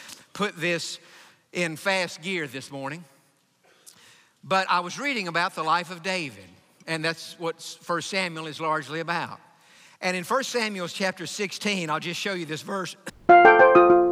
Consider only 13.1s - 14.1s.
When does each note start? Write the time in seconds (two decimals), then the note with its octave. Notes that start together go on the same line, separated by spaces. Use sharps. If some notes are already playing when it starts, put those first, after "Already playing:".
13.29 F4 F5
13.45 A4 G5
13.59 C5 G5
13.75 F4 D#6
13.90 F4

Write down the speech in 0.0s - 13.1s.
put this in fast gear this morning. But I was reading about the life of David, and that's what 1 Samuel is largely about. And in 1 Samuel chapter 16, I'll just show you this verse